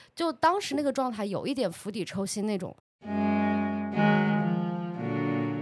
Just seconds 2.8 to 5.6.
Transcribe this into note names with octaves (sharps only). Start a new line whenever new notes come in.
F#2 G#3
D#3 F#3 G#3
F3
A#2 D3 F#3